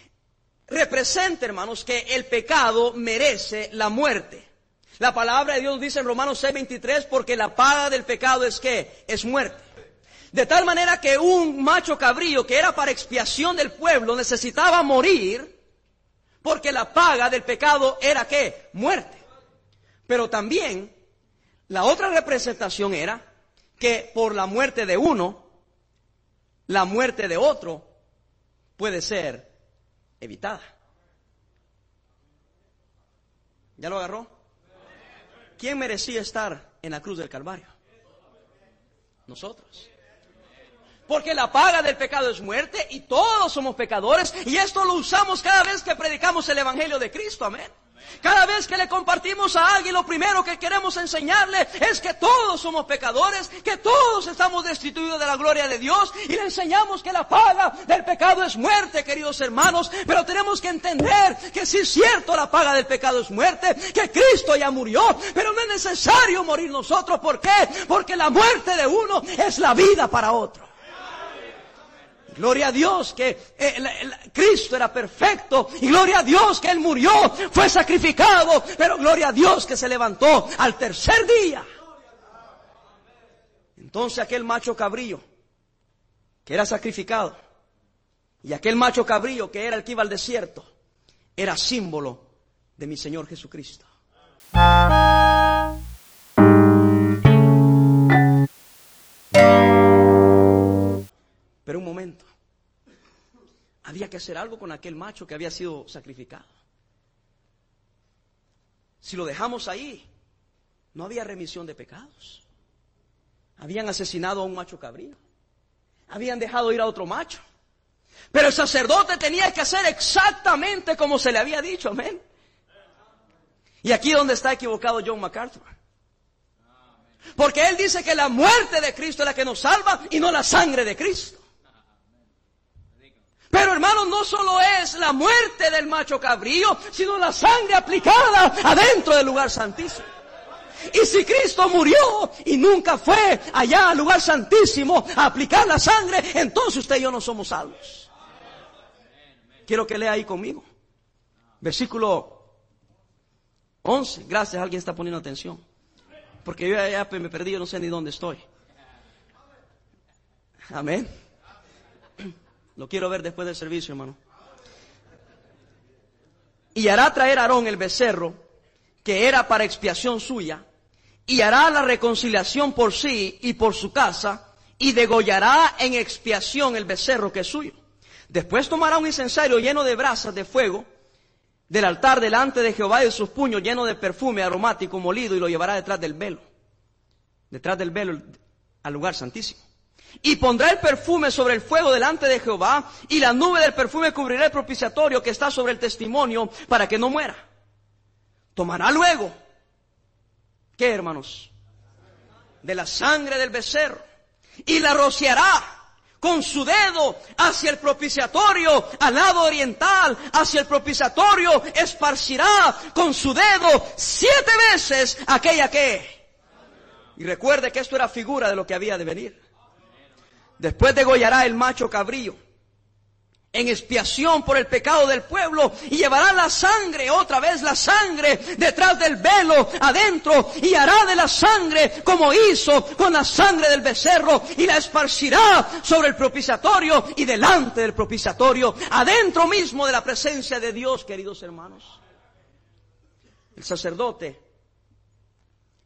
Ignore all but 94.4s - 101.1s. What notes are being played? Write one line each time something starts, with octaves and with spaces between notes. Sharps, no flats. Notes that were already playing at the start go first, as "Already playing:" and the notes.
A#1 F3 A5
D#4 G#5
G#2 G3
C#3 A3 C#4
F#5 A6 B6
G2 G3 A#3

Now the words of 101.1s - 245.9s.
Pero un momento, había que hacer algo con aquel macho que había sido sacrificado. Si lo dejamos ahí, no había remisión de pecados. Habían asesinado a un macho cabrío. Habían dejado ir a otro macho. Pero el sacerdote tenía que hacer exactamente como se le había dicho, amén. Y aquí donde está equivocado John MacArthur. Porque él dice que la muerte de Cristo es la que nos salva y no la sangre de Cristo. Pero hermanos, no solo es la muerte del macho cabrío, sino la sangre aplicada adentro del lugar santísimo. Y si Cristo murió y nunca fue allá al lugar santísimo a aplicar la sangre, entonces usted y yo no somos salvos. Quiero que lea ahí conmigo. Versículo 11. Gracias, alguien está poniendo atención. Porque yo ya me perdí, yo no sé ni dónde estoy. Amén. Lo quiero ver después del servicio, hermano. Y hará traer a Aarón el becerro, que era para expiación suya, y hará la reconciliación por sí y por su casa, y degollará en expiación el becerro que es suyo. Después tomará un incensario lleno de brasas de fuego del altar delante de Jehová y de sus puños lleno de perfume aromático molido y lo llevará detrás del velo, detrás del velo al lugar santísimo. Y pondrá el perfume sobre el fuego delante de Jehová, y la nube del perfume cubrirá el propiciatorio que está sobre el testimonio para que no muera. Tomará luego, ¿qué hermanos? De la sangre del becerro, y la rociará con su dedo hacia el propiciatorio, al lado oriental, hacia el propiciatorio, esparcirá con su dedo siete veces aquella que. Y recuerde que esto era figura de lo que había de venir. Después degollará el macho cabrío en expiación por el pecado del pueblo y llevará la sangre, otra vez la sangre, detrás del velo, adentro, y hará de la sangre como hizo con la sangre del becerro y la esparcirá sobre el propiciatorio y delante del propiciatorio, adentro mismo de la presencia de Dios, queridos hermanos. El sacerdote,